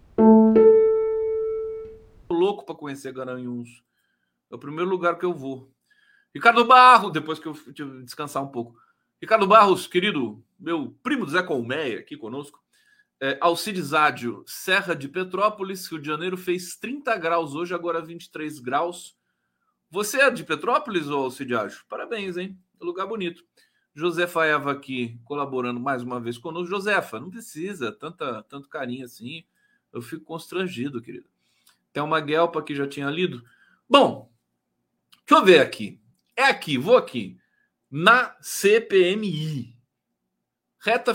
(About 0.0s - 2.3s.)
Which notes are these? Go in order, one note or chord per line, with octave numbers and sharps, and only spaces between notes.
A3
A4